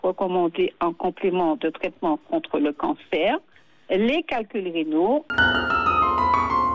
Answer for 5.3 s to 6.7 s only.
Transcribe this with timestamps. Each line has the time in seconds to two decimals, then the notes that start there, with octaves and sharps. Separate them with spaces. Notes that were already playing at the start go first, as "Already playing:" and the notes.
Already playing: F6
5.38 F#6
5.55 F6
5.70 E6
5.86 D#6
6.02 C6
6.18 B5
6.34 C#6
6.50 C6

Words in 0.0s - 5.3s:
recommandée en complément de traitements contre le cancer, les calculs rénaux,